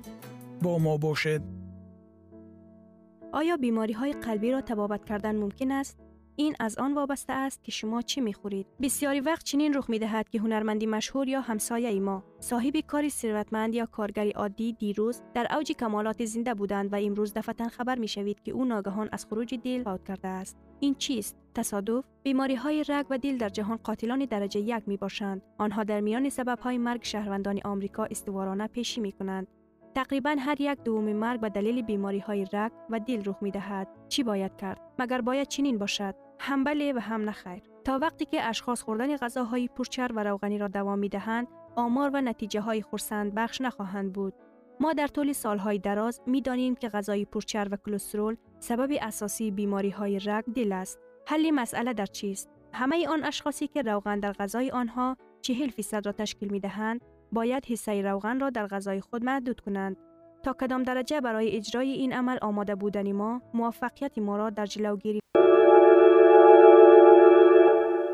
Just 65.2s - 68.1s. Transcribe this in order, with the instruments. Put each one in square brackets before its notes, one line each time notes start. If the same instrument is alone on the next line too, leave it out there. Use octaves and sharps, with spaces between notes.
[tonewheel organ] F4 F#4 A4 D5 E5 G#5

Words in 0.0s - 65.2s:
бо мо бошед آیا بیماری های قلبی را تبابت کردن ممکن است؟ این از آن وابسته است که شما چی می خورید؟ بسیاری وقت چنین رخ می دهد که هنرمندی مشهور یا همسایه ما صاحب کاری ثروتمند یا کارگری عادی دیروز در اوج کمالات زنده بودند و امروز دفعتا خبر می شوید که او ناگهان از خروج دل فوت کرده است. این چیست؟ تصادف؟ بیماری های رگ و دل در جهان قاتلان درجه یک می باشند. آنها در میان سبب های مرگ شهروندان آمریکا استوارانه پیشی می کنند. تقریبا هر یک دوم مرگ به دلیل بیماری های رگ و دل رخ می دهد. چی باید کرد؟ مگر باید چنین باشد؟ هم بله و هم نخیر. تا وقتی که اشخاص خوردن غذاهای پرچر و روغنی را دوام می دهند، آمار و نتیجه های خورسند بخش نخواهند بود. ما در طول سالهای دراز می دانیم که غذای پرچر و کلسترول سبب اساسی بیماری های رگ دل است. حل مسئله در چیست؟ همه آن اشخاصی که روغن در غذای آنها چهل فیصد را تشکیل می دهند باید حصه روغن را در غذای خود محدود کنند تا کدام درجه برای اجرای این عمل آماده بودن ما موفقیت ما را در جلوگیری